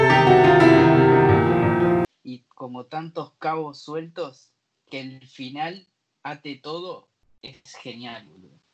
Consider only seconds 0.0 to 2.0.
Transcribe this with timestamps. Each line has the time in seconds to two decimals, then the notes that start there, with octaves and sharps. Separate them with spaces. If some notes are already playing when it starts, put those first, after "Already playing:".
Already playing: C3 A4
0.10 D#3 G4
0.27 C3 F#4
0.44 D#3 F4
0.60 C3 E4
0.78 D#3
0.95 C3
1.12 D#3
1.29 A#2
1.46 F3
1.62 A#2
1.80 F3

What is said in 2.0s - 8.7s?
y como tantos cabos sueltos que el final ate todo es genial, boludo.